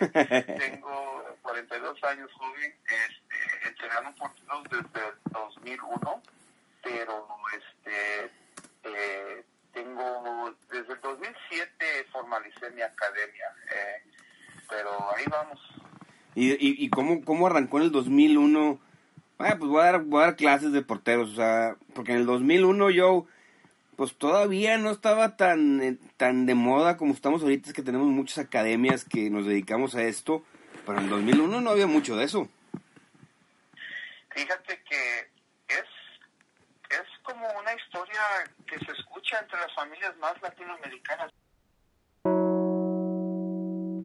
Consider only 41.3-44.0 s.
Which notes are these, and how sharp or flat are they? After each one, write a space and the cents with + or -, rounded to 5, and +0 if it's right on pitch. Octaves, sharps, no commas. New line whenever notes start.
F#3 +0 E4 -30